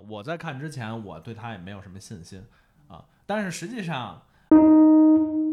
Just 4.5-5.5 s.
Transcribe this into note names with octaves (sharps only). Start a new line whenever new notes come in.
D#4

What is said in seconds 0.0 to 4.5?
我在看之前，我对他也没有什么信心啊，但是实际上